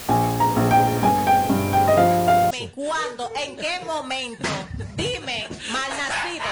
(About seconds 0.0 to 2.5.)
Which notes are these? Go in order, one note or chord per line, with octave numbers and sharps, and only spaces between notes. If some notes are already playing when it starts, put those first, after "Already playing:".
A#1 G#5
A#5
A#1
G5
G1 G#5
G5
G2
G5
D#5
F3 F5
F5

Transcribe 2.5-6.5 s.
mí? ¿Cuándo? ¿En qué momento? Dime, malnacido.